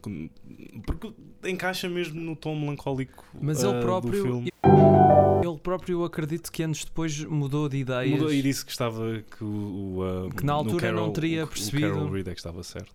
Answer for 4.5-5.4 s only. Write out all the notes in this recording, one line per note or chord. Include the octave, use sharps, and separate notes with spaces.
G1 G2 D3 F#3 G5
E5
F#5
D5